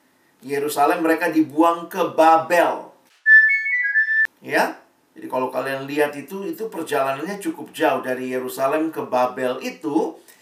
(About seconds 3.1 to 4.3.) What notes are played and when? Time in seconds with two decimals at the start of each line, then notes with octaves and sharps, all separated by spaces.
3.26 A6
3.49 C#7
3.72 B6
3.83 G#6
3.94 A6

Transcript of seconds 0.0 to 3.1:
Yerusalem mereka dibuang ke Babel,